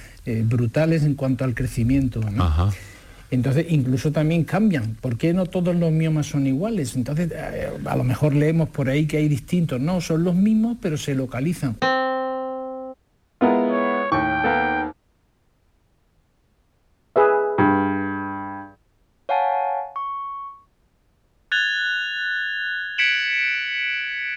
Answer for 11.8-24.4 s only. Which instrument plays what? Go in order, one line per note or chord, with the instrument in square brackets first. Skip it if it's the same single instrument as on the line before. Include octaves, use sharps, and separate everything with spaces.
[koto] C4
[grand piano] G#3 B3 E4 [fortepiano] F4 G#4 A#4
[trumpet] C#5
[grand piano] D#2 [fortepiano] A2 C#6 [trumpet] G5
[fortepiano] A#3 B3 A4
[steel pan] G#4 B4 E5
[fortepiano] G2
[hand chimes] C#5 F5 F#5 G#5 A5
C#6
[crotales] F#6 G#6 A6 F7 G7
G#6 B6 C#7 D7 E7 F#7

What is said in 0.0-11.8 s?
eh, brutales en cuanto al crecimiento. Entonces, incluso también cambian. ¿Por qué no todos los miomas son iguales? Entonces, eh, a lo mejor leemos por ahí que hay distintos. No, son los mismos, pero se localizan.